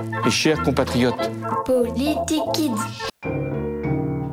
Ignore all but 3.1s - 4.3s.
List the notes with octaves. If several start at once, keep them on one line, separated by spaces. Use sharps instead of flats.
G#1 C#2 C5 D7
D2 A#4
A#1 D#2 C#3 C#7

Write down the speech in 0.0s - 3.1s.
Et chers compatriotes. Politique Kids.